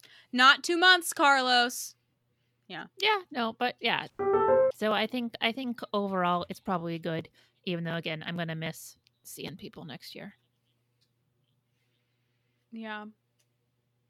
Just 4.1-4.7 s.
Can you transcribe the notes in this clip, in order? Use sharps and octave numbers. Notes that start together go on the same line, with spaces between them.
G4
A4
C5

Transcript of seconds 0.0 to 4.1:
not two months carlos Yeah, Yeah. no, but yeah.